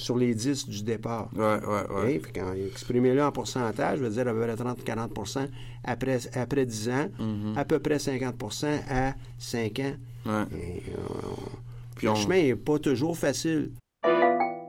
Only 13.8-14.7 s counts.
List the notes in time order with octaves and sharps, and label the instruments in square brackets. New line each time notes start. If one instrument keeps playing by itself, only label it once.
[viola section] E3 B3 F4 B4 D5 [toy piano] E5
[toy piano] F5
G5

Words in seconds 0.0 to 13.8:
sur les 10 du départ. Ouais, ouais, ouais. OK? Fait quand exprimé-le en pourcentage, je veux dire à peu près 30-40 après, après 10 ans, Mhm. à peu près 50% à 5 ans. Ouais. Et, euh, Puis le on- chemin n'est pas toujours facile.